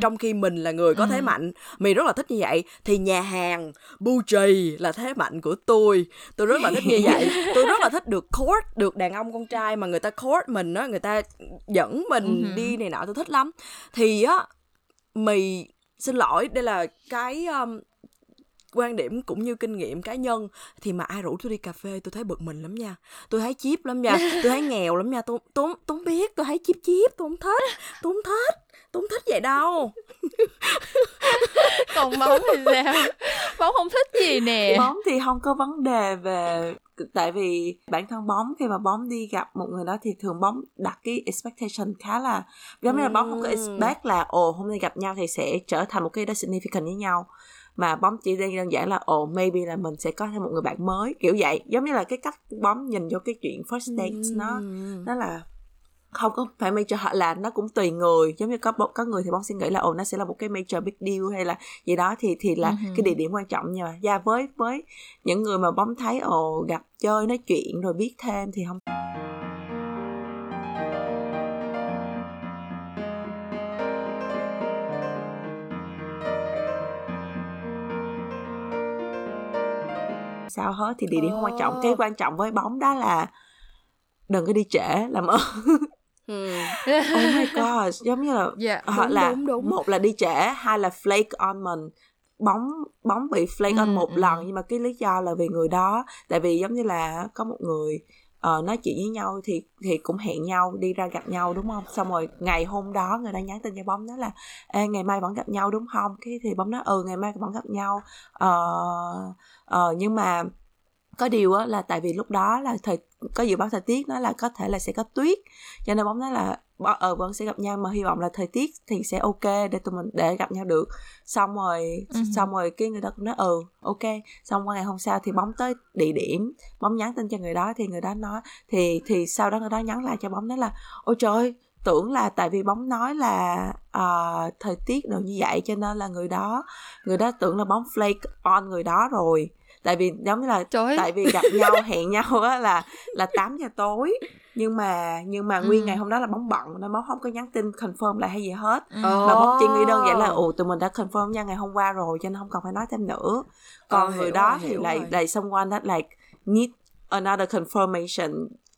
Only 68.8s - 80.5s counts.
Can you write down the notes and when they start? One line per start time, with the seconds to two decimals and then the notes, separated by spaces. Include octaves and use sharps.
68.87 F2 F5 G#5
69.14 D#3
69.41 F2
69.69 A#3
69.96 G3
70.24 G3
70.51 F2 G5
70.63 G#5
70.75 D#3 D#5 G5
70.92 D5 F5
71.06 A#3
71.32 D#3 D#5 G5
71.61 A#3
71.74 D5 F5
71.88 F2
72.15 F2
72.42 F2
72.70 F2
72.97 G#3
73.25 G#3
73.52 G#3
73.72 D#5
73.79 C4 A#4 D5
74.06 G#3
74.21 C5
74.29 D5
74.34 G#3 C5
74.61 G#3 A#4
74.89 D3 D5
75.02 C5
75.16 G#3
75.44 D#3
75.71 F2
75.98 D#3
76.21 D#5
76.25 F2 A#4 D5
76.46 D#5
76.53 D#4 D5
76.67 C5
76.80 D#3
77.08 F2
77.35 F2
77.62 A#3
77.90 F2 A#4
78.17 F2
78.31 C5
78.45 A#3
78.71 D4 A#4
78.99 F4
79.13 C5
79.26 G#3
79.53 D4 A#4 D5
79.81 D#3
79.89 F5
79.95 C5 D#5
80.09 G#3